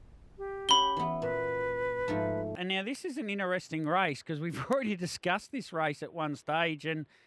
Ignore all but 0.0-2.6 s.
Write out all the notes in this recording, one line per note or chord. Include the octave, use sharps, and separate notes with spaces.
G4
C#4 F#4 B5 G7
E3 B3
A#2 B4
G#2 F3 A3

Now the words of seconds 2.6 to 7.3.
And now this is an interesting race because we've already discussed this race at one stage. And